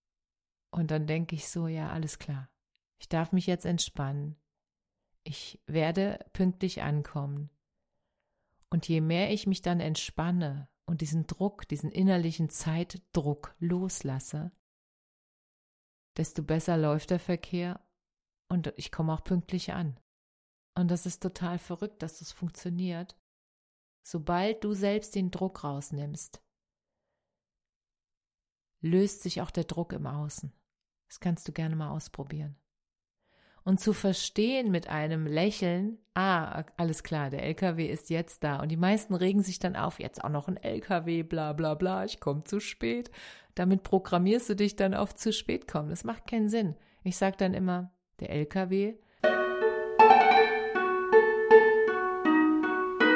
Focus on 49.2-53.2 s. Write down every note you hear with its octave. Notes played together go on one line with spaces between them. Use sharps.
F#4 D#5
A4
A4 A5
G5
F#5
G5
A4
F#4
A4
A4
F#4
D#4
F#4
D#4 B4